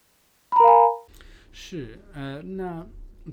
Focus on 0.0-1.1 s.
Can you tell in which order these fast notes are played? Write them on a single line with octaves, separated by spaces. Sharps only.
B5 A#5 A#4 F5 G#5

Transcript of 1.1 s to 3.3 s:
是呃，那